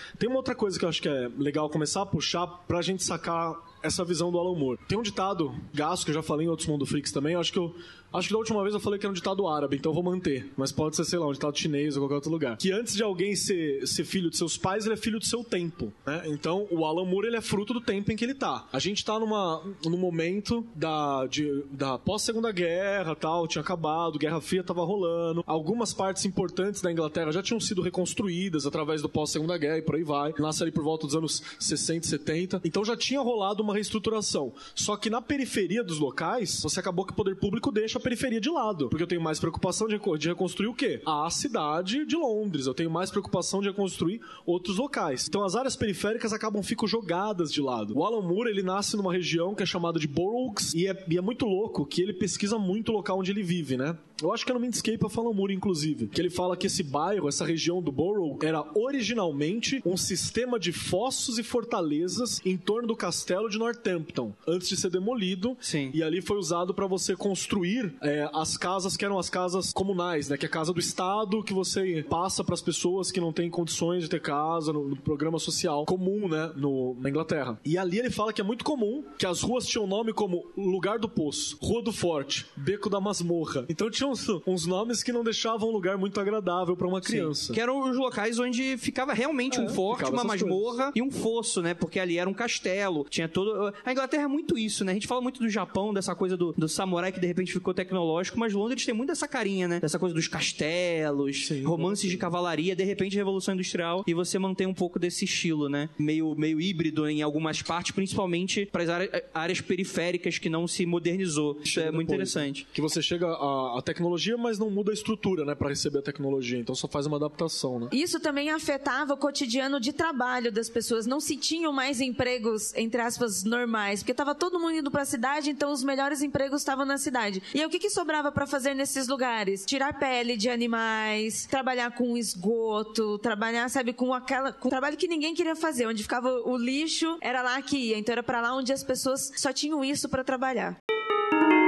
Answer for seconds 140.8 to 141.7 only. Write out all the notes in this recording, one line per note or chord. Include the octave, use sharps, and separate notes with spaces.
A4
G#4
D#4
E4
F#4